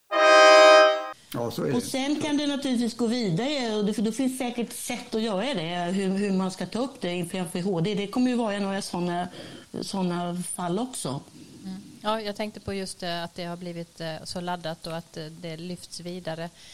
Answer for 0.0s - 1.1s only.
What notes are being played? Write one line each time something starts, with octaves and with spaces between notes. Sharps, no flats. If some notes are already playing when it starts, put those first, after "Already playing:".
D#4 E4 G4 C5 D#5